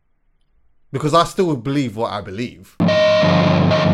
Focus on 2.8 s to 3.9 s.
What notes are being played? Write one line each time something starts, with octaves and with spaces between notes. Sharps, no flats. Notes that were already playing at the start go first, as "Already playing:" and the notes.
Already playing: G#2 F3 A3 D4
D#5
G2 D3 F3
D#5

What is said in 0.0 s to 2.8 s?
because I still believe what I believe.